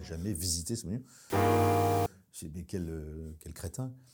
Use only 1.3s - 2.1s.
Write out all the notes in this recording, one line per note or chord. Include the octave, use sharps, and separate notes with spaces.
G2 D#3 A#3 F4 G#4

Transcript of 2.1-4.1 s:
Je dis, mais quel, euh, quel crétin,